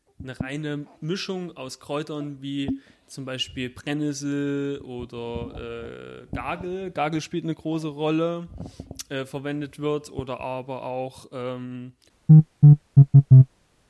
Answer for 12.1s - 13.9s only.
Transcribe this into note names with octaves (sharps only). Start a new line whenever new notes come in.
D#3
D3
C#3
C#3
C3